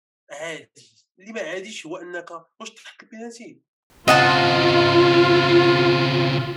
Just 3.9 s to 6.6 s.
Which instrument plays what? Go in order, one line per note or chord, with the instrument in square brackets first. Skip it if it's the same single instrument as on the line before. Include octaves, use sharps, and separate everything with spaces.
[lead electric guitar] C#3 C4 [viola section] F4 [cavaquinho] D#5 F#5 A5